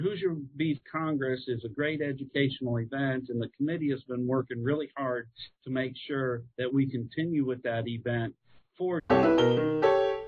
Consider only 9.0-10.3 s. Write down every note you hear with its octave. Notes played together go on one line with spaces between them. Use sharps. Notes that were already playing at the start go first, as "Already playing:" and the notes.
C2 G4 A4 C#5
E4 B4
B2 A#4 G7
D#3
G4 A4 C#5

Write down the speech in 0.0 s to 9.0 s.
Hoosier Beef Congress is a great educational event, and the committee has been working really hard to make sure that we continue with that event for